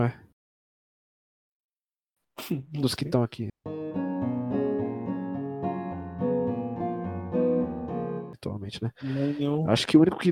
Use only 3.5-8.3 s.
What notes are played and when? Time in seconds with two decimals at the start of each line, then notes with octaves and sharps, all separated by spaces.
3.66 D#3
3.94 F#3 C#4
4.21 B2
4.50 G#3 C#4 F#4
4.79 A#2
5.06 F#3 C#4
5.34 C#3
5.62 F#3 C#4 F4
5.91 F2
6.19 C#3 F#3 B3
6.47 A#2
6.76 F3 A#3 F4
7.04 F#2
7.32 F3 B3 D#4 F#4
7.61 D#2
7.88 C#3 F3 A#3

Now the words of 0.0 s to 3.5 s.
é? Dos que estão aqui